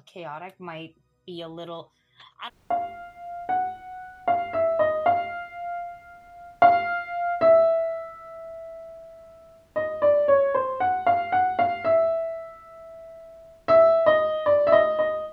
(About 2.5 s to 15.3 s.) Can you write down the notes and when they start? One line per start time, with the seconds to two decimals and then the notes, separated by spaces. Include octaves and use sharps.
2.70 F5
3.49 F#5
4.28 F5
4.53 E5
4.79 D#5
5.06 F5
6.62 F5
7.41 E5
9.76 D#5
10.02 D5
10.28 C#5
10.54 C5
10.80 F#5
11.07 F5
11.32 F#5
11.59 F5
11.85 E5
13.68 E5
14.06 D#5
14.46 D5
14.67 E5
14.72 D#5
14.99 D#5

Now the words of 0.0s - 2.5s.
chaotic might be a little. I